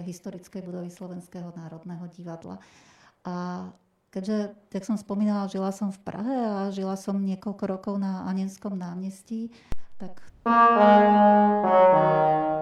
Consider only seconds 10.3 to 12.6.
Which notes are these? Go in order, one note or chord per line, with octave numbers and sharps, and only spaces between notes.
A#3
G#3
G#3
F#3
D#3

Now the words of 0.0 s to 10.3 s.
historickej budovy Slovenského národného divadla. A keďže, jak som spomínala, žila som v Prahe a žila som niekoľko rokov na Anenskom námestí, tak